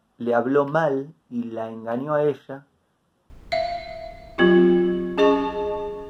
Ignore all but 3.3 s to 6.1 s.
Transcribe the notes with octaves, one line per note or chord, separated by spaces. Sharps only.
E5 F5
F#3 C4 F4 G4
C#4 G#4 D#5 A5 C#6